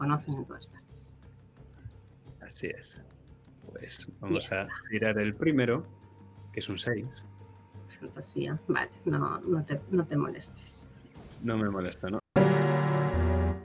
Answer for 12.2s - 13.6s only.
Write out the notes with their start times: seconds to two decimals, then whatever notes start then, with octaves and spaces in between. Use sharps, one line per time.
12.36 A#2 D3 F#3 G3
13.14 E2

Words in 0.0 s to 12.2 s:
conocen en todas partes. Así es. Pues vamos Yes. a tirar el primero, que es un 6. Fantasía. Vale, no, no, te, no te molestes. No me molesta, ¿no?